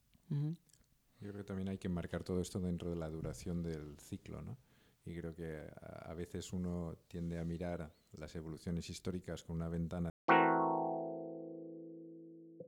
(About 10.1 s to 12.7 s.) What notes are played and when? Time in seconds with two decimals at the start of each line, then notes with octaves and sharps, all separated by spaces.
10.28 E3 A3 C4 F#4 A#4